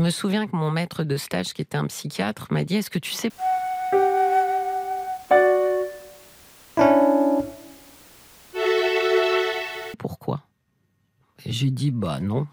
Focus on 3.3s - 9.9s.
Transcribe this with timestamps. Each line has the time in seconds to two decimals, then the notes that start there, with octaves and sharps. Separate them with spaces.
3.40 F#5
3.92 G4
5.31 F#4 D5 F#5 A6
6.77 C#4 D4 E4
8.52 F#4 A4 E5